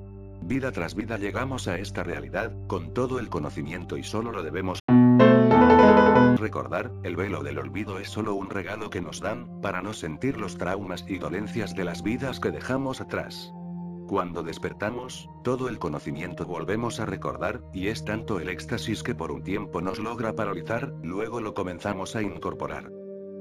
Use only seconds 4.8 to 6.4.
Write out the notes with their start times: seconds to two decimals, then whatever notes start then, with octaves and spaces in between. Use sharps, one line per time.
4.88 B2
5.19 A3 C5
5.51 E2 A4
5.61 B4
5.70 A4
5.79 G#3 B4
5.88 A4
5.97 B4
6.06 A4
6.14 B2 B4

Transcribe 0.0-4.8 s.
Vida tras vida llegamos a esta realidad, con todo el conocimiento y solo lo debemos